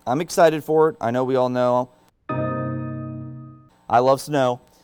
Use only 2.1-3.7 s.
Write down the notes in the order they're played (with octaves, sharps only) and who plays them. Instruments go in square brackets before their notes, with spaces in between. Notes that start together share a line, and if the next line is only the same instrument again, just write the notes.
[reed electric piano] G2 C3 A#3 D#4 D#6 A6